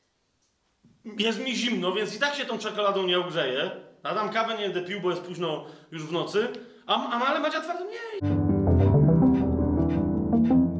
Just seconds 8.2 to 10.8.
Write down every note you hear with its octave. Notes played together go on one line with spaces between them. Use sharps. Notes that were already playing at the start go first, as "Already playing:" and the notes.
Already playing: G2 D3
E2
G3
F2 C3
G2
D2
D3
G3
E3
E2 C4
E1
D3
E3
G2
A3
E3 A#3
F2 C4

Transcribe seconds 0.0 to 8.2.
Jest mi zimno, więc i tak się tą czekoladą nie ogrzeję. A tam kawę nie będę pił, bo jest późno już w nocy. A, a ale Madzia twardo, nie,